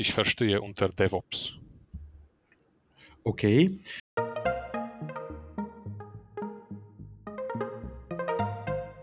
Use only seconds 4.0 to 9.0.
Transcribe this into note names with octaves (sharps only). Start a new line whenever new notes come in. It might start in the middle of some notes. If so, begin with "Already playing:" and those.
A#2 A#4 D#5
D#5
C2 C5 F5
A#3 D#5 G#5
D#3
C5
A#4 D#5
D#2
G#3 A#4
G#2
G#4
A#1
G#4
G#3 A#4
G#2
G#1
G#3 D#5
C5
A#2 A#4
G#4 C5
C2
F3 D#5
C5
A#4 D#5
G#2 F5 A#5
G#1 C5 F5